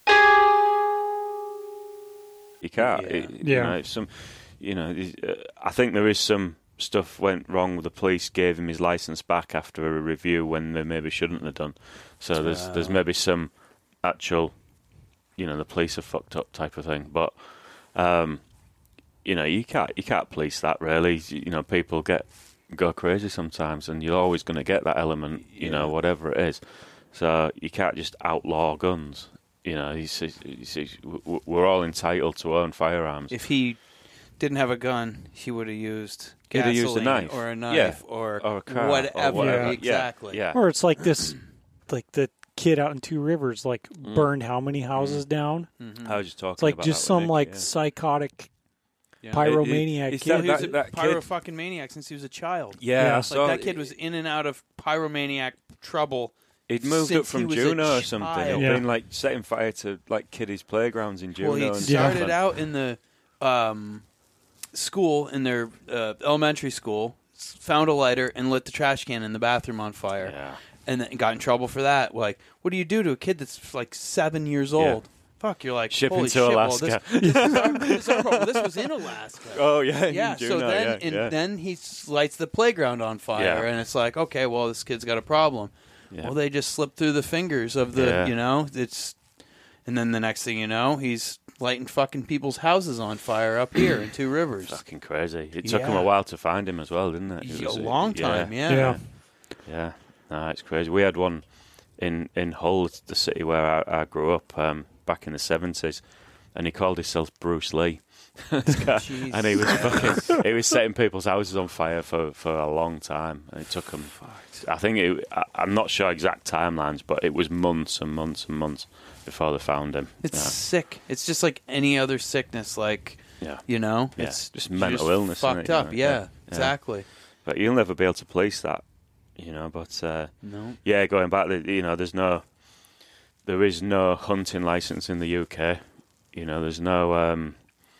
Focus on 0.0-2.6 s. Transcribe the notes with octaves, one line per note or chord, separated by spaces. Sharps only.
G4 G#4 G#5